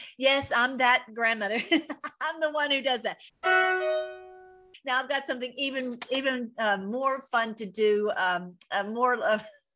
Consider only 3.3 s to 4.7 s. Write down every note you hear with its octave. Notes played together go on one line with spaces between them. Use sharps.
F#4 E5
D#5